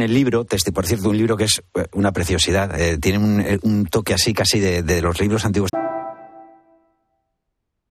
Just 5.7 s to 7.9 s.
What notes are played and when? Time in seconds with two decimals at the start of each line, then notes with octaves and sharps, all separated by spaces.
5.73 E4 E5 G5